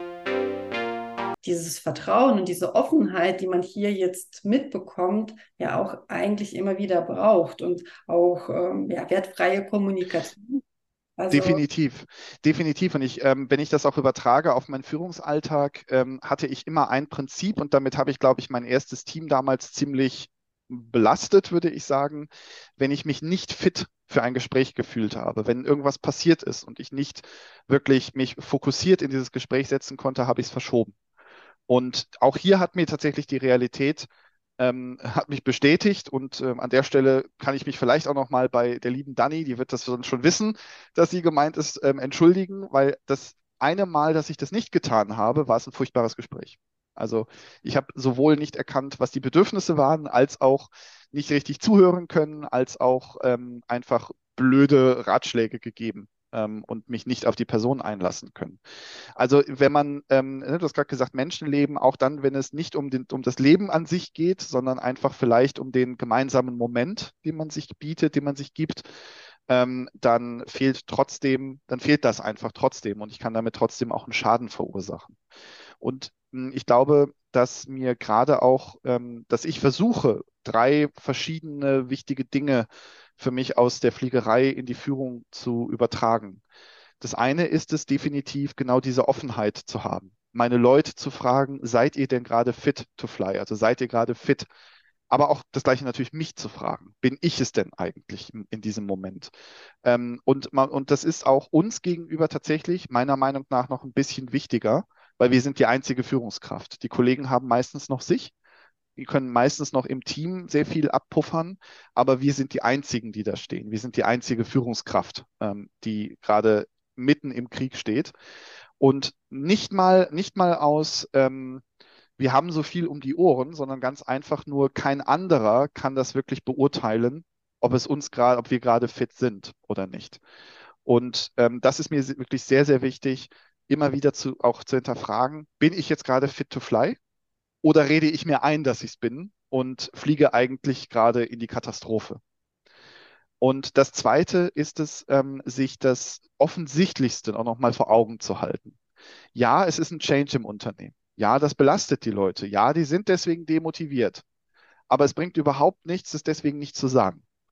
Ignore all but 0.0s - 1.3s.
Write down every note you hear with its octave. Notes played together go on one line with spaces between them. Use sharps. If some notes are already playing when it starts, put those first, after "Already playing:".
Already playing: F3 F4
G2 G3 C4
A#2 A#3 F4
A#2 G3 A#3